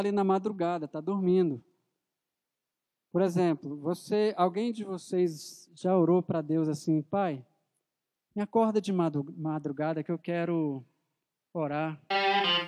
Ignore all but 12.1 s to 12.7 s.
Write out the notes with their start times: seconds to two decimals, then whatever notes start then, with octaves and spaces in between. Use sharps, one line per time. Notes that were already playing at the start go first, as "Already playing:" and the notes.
Already playing: G3
12.44 F3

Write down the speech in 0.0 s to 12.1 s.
ali na madrugada, está dormindo. Por exemplo, você, alguém de vocês já orou para Deus assim, Pai, me acorda de madrugada que eu quero orar,